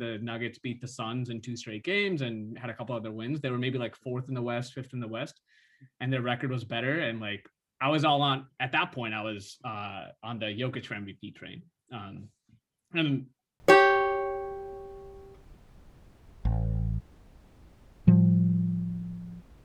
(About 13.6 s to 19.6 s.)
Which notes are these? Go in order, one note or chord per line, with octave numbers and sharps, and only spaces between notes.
G4 C#5
A1
A2 F3 G3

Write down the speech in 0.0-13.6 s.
the Nuggets beat the Suns in two straight games and had a couple other wins, they were maybe like fourth in the West, fifth in the West, and their record was better. And like I was all on at that point, I was uh on the Jokic for MVP train. Um and